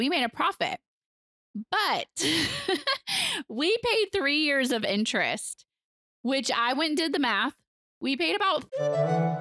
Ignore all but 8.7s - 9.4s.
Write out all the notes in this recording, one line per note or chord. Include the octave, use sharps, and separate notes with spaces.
C5
D3 D5
D3 E5
E3 F#5